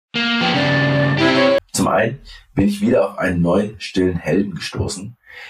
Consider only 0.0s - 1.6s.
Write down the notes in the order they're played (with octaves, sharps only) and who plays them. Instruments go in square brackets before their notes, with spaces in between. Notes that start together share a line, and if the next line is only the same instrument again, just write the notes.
[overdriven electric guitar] A#3
[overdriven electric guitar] F3 B3 [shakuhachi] G5
[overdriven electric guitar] G2 C#3 [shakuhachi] D5
[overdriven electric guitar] C4 G4 [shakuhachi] E4
[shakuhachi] C#5